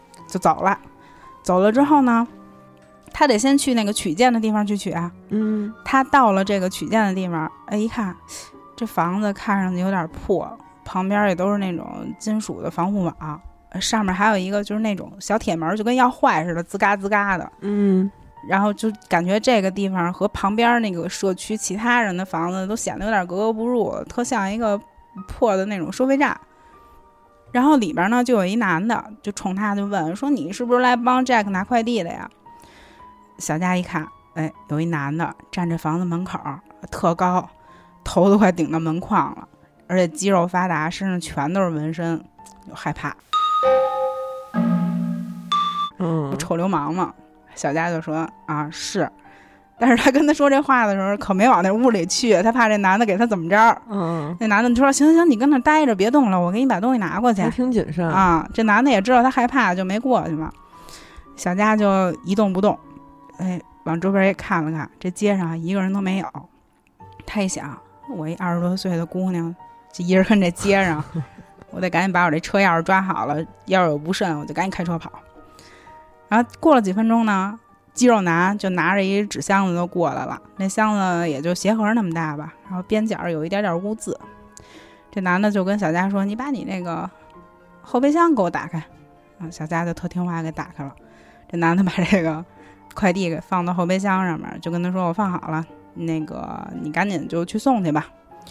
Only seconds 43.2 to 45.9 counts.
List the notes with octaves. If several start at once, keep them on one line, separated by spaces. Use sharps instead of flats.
D#6
C5 G5 G#5
F3 F#3 A#3
D6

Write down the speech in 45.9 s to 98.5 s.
嗯不臭流氓嘛？小佳就说啊是，但是他跟他说这话的时候，可没往那屋里去，他怕这男的给他怎么着。嗯，那男的就说行行行，你跟那待着，别动了，我给你把东西拿过去还挺谨慎。啊。这男的也知道他害怕，就没过去嘛。小佳就一动不动，哎，往周边也看了看，这街上一个人都没有。他一想，我一二十多岁的姑娘，就一人跟这街上，我得赶紧把我这车钥匙抓好了，要是有不慎，我就赶紧开车跑。然后过了几分钟呢，肌肉男就拿着一纸箱子就过来了，那箱子也就鞋盒那么大吧，然后边角有一点点污渍。这男的就跟小佳说：“你把你那个后备箱给我打开。”啊，小佳就特听话给打开了。这男的把这个快递给放到后备箱上面，就跟他说：“我放好了，那个你赶紧就去送去吧。”